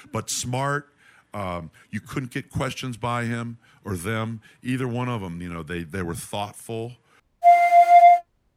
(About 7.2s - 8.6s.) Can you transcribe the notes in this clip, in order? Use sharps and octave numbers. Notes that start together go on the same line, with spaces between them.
F5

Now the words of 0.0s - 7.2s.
But smart. Um, you couldn't get questions by him or them. Either one of them. You know, they they were thoughtful.